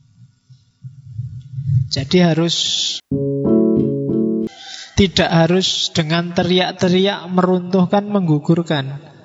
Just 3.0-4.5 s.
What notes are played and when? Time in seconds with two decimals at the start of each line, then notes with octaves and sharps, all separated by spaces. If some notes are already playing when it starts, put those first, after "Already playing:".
3.11 C#3
3.44 F#3 A3 E4
3.76 C#3
4.07 F#3 A3 E4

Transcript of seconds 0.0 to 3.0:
Jadi harus